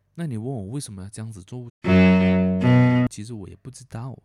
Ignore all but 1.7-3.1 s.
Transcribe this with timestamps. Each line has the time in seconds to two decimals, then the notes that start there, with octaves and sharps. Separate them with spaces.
1.86 F#2 F#3
2.62 B2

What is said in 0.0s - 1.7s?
那你问我为什么要这样子做？